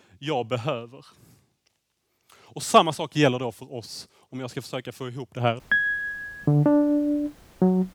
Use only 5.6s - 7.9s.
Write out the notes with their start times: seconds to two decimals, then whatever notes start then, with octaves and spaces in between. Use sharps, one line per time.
5.72 G#6
6.47 D3
6.66 D4
7.62 F#3